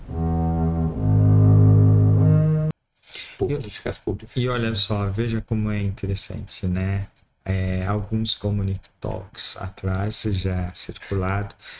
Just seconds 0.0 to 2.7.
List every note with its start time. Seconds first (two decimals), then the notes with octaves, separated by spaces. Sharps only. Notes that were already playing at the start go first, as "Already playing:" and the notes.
0.10 E2
0.92 G#1
2.22 D#3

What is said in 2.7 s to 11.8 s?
Políticas públicas. E olha só, veja como é interessante, né? É, alguns Communic Talks atrás já circulado